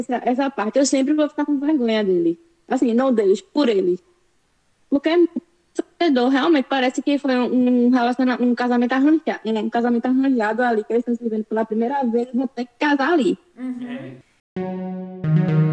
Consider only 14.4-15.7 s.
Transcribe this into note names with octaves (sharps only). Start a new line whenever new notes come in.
F#3
D#3
F#3
D#3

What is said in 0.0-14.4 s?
essa, essa parte, eu sempre vou ficar com vergonha dele. Assim, não deles, por eles. Porque é sofredor, realmente parece que foi um, relaciona um casamento arranjado, um casamento arranjado ali, que eles estão se vendo pela primeira vez, vão ter que casar ali. É.